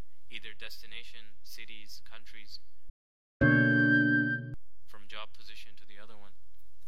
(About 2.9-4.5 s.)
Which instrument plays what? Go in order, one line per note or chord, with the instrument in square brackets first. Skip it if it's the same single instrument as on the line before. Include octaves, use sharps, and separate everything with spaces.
[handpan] B2 D3 C#5 [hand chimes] A#3 D4 [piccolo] G6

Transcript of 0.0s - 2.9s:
Either destination, cities, countries,